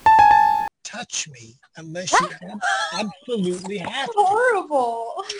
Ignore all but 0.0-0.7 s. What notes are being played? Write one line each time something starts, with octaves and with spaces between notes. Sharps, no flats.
A5
G#5
A5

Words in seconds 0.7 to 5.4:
touch me unless you absolutely have to." Horrible.